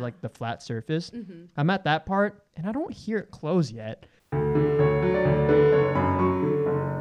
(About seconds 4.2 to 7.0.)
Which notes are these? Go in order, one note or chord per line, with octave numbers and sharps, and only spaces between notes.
D2
D3
D2 C#5
F#3
D5
D2
D3 B4
F#1 C#5
F#2 B5
F#3 C#6
D3
F#1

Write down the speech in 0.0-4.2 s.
like the flat surface. hmm I'm at that part and I don't hear it close yet.